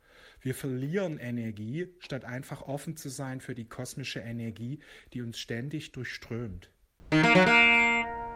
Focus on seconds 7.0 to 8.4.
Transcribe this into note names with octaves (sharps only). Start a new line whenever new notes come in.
D#3
A#3
F#3
A#3